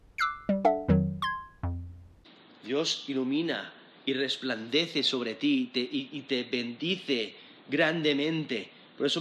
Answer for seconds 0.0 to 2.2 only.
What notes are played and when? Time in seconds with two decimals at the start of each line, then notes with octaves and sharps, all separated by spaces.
0.18 D6 E6 F#6 C7
0.49 G3
0.65 D4 A4 E5 F#5
0.88 F2 D#3 F#3
1.22 C6 G#6
1.63 F2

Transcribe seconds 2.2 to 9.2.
Dios ilumina y resplandece sobre ti y te, bendice grandemente. Por eso